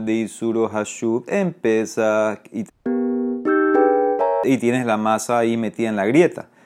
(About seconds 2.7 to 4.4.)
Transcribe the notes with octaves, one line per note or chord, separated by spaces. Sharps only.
B3 G4 A#4
D#4 G4 E6 G6
D4 G#4 B4 G5
A#4 C#5 E5 G#5 A#5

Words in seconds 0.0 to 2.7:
de Isuro Hashub, y,